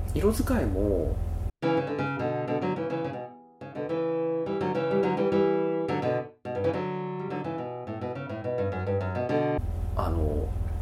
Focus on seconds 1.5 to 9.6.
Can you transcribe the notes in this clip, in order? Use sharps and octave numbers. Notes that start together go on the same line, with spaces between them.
C#3 E3
C#3
D3
C#3
B2 D3
B2 D3
D3 F#3
C#3 E3
C#3 E3
C#3
B2
C#3
B2 D3
C#3 E3
E3 G3
D3 F#3
C#3 E3
G3
D3 F#3
E3 G3
E3 G3
D3 F#3
B2 D3
B2
G2
C#3 E3
D3 F#3
G3
D3 F#3
C#3 E3
B2
A2
B2
C#3
A2
B2
G2
F#2
G2
F#2
B2
B2 D3